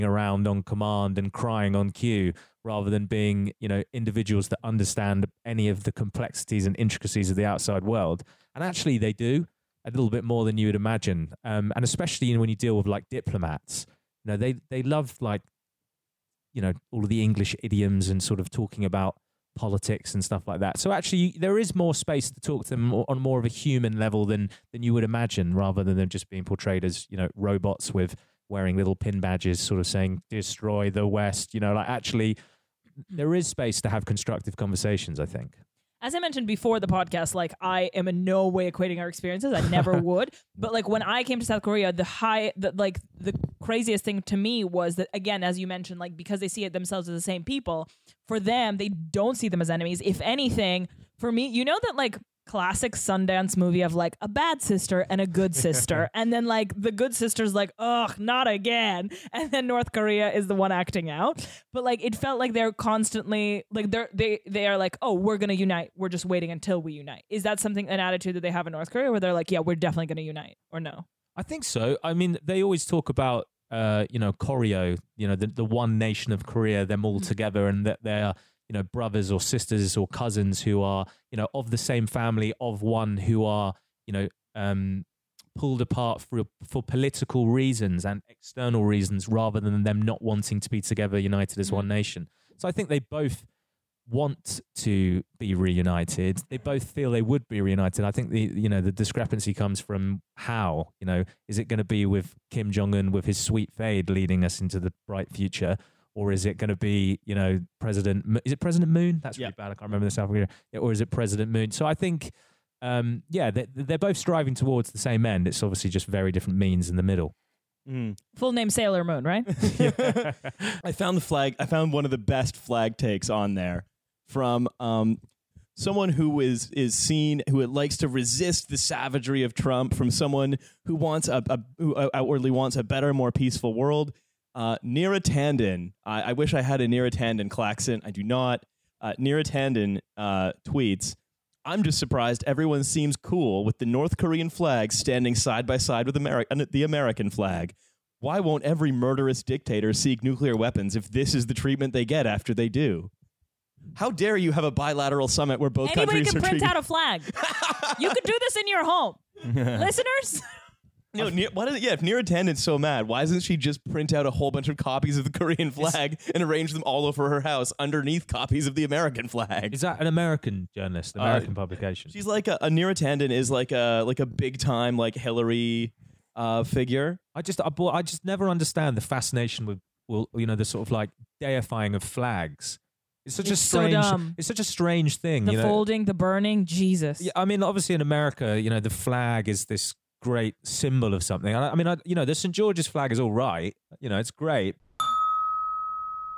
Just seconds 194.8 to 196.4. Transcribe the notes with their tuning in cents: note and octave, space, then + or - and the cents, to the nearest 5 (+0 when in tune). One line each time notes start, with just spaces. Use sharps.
D#6 +40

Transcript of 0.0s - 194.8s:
around on command and crying on cue, rather than being you know individuals that understand any of the complexities and intricacies of the outside world. And actually, they do a little bit more than you would imagine, um, and especially when you deal with like diplomats, you know, they they love like you know all of the English idioms and sort of talking about politics and stuff like that. So actually, there is more space to talk to them on more of a human level than than you would imagine, rather than them just being portrayed as you know robots with wearing little pin badges, sort of saying "destroy the West." You know, like actually, there is space to have constructive conversations. I think. As I mentioned before the podcast, like I am in no way equating our experiences. I never would. But like when I came to South Korea, the high, the, like the craziest thing to me was that again, as you mentioned, like because they see it themselves as the same people, for them they don't see them as enemies. If anything, for me, you know that like classic Sundance movie of like a bad sister and a good sister, and then like the good sister's like, ugh, not again, and then North Korea is the one acting out. But like it felt like they're constantly like they're they they are like, oh, we're gonna unite. We're just waiting until we unite. Is that something an attitude that they have in North Korea where they're like, yeah, we're definitely gonna unite, or no? I think so. I mean, they always talk about, uh, you know, Koryo, you know, the, the one nation of Korea, them all together, and that they're, you know, brothers or sisters or cousins who are, you know, of the same family, of one who are, you know, um, pulled apart for for political reasons and external reasons, rather than them not wanting to be together, united as one nation. So I think they both want to be reunited. They both feel they would be reunited. I think the you know the discrepancy comes from how you know is it going to be with Kim Jong Un with his sweet fade leading us into the bright future, or is it going to be you know President Mo- is it President Moon? That's really Yeah. bad. I can't remember the South Korea. Or is it President Moon? So I think. Um, yeah, they, they're both striving towards the same end. It's obviously just very different means in the middle. Full name Sailor Moon, right? I found the flag. I found one of the best flag takes on there from um, someone who is is seen who likes to resist the savagery of Trump. From someone who wants a, a who outwardly wants a better, more peaceful world. Uh, Neera Tanden. I, I wish I had a Neera Tanden klaxon. I do not. Uh, Neera Tanden uh, tweets. I'm just surprised everyone seems cool with the North Korean flag standing side by side with Ameri- uh, the American flag. Why won't every murderous dictator seek nuclear weapons if this is the treatment they get after they do? How dare you have a bilateral summit where both Anybody countries can print treating- out a flag. you could do this in your home, listeners. No, Ne- why does yeah? If Neera Tanden's so mad, why doesn't she just print out a whole bunch of copies of the Korean flag and arrange them all over her house underneath copies of the American flag? Is that an American journalist, American publication? She's like a, a Neera Tanden is like a like a big time like Hillary uh, figure. I just I, bought, I just never understand the fascination with well you know the sort of like deifying of flags. It's such a It's so strange. dumb. It's such a strange thing. The you know? folding, the burning, Jesus. Yeah, I mean, obviously in America, you know, the flag is this great symbol of something. I, I mean, I, you know, the St George's flag is all right. You know, it's great,